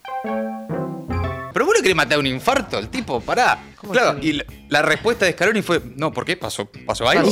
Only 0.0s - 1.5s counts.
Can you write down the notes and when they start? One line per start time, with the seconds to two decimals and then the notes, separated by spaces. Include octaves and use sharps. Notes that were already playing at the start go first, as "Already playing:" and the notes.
0.05 C5 G5
0.24 A3 C#5 G5
0.69 D#3 E3 F#3 C4
1.08 B1 F2 C4 G#4 D7
1.24 C3 E5 C#6 A6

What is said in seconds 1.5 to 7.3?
¿Pero vos le querés matar un infarto al tipo? Pará. Claro, y la, la respuesta de Scaloni fue: No, ¿por qué? ¿Pasó, pasó algo?